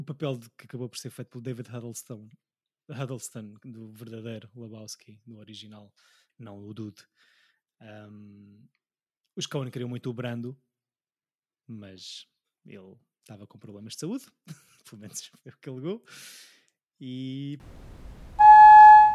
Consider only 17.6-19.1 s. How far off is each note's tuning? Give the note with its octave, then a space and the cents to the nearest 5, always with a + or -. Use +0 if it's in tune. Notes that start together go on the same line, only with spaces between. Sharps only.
G#5 +40